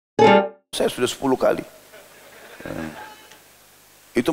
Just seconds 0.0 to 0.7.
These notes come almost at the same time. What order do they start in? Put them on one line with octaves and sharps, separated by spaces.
G#4 A4 F4 G3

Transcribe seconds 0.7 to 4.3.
saya sudah 10 kali. Hmm. Itu